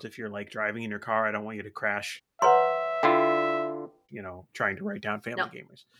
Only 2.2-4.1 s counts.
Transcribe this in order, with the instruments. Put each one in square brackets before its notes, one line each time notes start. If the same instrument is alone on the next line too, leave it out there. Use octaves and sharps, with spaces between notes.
[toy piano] B4 C#5 C6 [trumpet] E5 [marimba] F#5 A#5
[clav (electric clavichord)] D3 E4 F4 [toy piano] G5